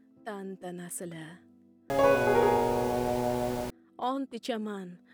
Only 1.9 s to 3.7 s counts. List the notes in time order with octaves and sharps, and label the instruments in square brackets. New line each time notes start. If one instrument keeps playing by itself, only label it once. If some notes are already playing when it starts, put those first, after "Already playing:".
Already playing: [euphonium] C#3 [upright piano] G#4
[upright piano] C#5
B4
[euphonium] B2
[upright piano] G#4
A#4
G#4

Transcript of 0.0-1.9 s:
tantanasila.